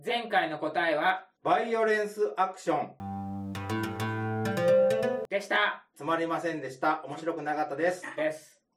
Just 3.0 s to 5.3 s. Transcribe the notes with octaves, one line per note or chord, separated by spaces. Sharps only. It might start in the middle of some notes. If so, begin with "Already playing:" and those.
Already playing: G2
G2
A2
G2
A2
G3
F3
G3
A3
B3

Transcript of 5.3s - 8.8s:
でした。つまりませんでした。面白くなかったです。です。